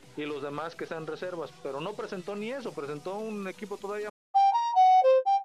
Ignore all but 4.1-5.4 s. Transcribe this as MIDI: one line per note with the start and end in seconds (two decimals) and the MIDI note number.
4.34 4.52 79
4.53 4.73 82
4.75 5.02 78
5.03 5.18 72
5.25 5.36 79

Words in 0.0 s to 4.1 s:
y los demás que sean reservas, pero no presentó ni eso, presentó un equipo todavía